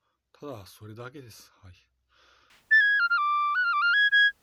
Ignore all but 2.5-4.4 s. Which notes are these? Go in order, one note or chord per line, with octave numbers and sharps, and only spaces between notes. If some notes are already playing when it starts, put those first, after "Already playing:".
A6
G#6
F6
F6
D6
F#6
F6
D6
F6
G#6
G#6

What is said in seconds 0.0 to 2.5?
ただ、それだけです。はい。